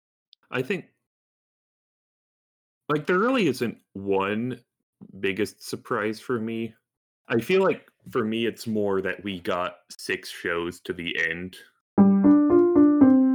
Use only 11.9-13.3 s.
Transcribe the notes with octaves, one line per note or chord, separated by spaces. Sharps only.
G3
D4
F4
D4
C4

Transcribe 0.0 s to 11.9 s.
I think like there really isn't one biggest surprise for me. I feel like for me it's more that we got six shows to the end.